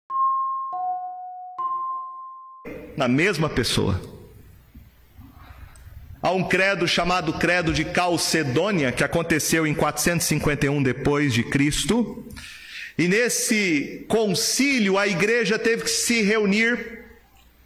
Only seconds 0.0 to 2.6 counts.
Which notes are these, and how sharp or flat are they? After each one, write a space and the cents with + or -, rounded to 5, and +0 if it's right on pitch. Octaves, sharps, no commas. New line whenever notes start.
C6 +35
F#5 -20
C6 +5